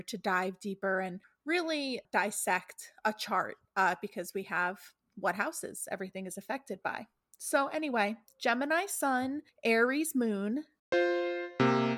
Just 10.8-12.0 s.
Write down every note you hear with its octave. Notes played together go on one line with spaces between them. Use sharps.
F4 C5
C3 A#3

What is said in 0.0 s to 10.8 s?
to dive deeper and really dissect a chart uh, because we have what houses everything is affected by. So, anyway, Gemini Sun, Aries Moon,